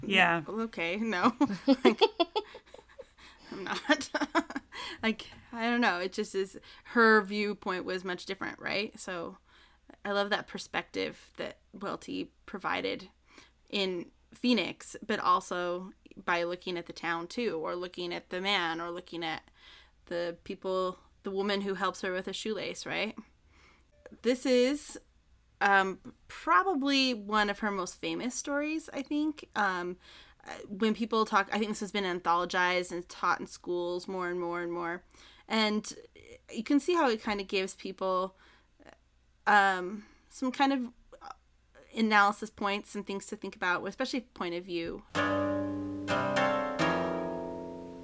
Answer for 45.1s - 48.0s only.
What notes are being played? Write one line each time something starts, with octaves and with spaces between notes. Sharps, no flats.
G2 G#3 C#5 D5
C3 G3 G#3 C5
C4 F#4 A4 C#5 F5
F2 E3 D#4 G4 A#4 C#5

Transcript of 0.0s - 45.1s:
Yeah. well, Okay, no. like, I'm not. like, I don't know. It just is her viewpoint was much different, right? So I love that perspective that Welty provided in Phoenix, but also by looking at the town too, or looking at the man, or looking at the people, the woman who helps her with a shoelace, right? This is um, probably one of her most famous stories, I think. Um, when people talk, I think this has been anthologized and taught in schools more and more and more. And you can see how it kind of gives people um, some kind of analysis points and things to think about, especially point of view.